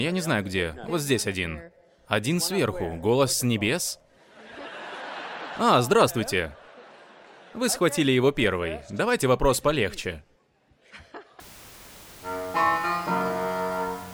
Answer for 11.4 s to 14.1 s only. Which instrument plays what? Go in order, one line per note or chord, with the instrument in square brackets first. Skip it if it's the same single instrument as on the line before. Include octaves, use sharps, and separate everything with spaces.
[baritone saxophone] F#2
[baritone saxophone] E3 [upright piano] G#5 C6 C#6
[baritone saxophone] F3
[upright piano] F#1 B5 [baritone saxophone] F#2